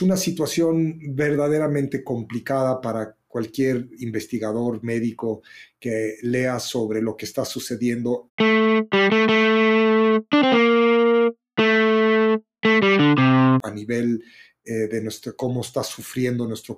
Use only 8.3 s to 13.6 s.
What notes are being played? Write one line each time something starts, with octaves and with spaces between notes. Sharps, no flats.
A3
G3
A3
A3
D4
C4
A#3
A3
A3
G3
D3
C3